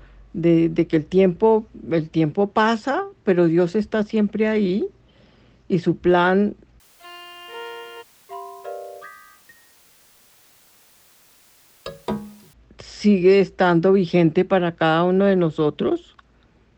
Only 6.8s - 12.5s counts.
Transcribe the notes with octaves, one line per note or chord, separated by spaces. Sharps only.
F4
A#4
G4 F5 B5 C6
G4 A#4 B4 D5 D#5 F5
D6 D#6 G6 G#6 A#6 B6
A#6
C#5
C#2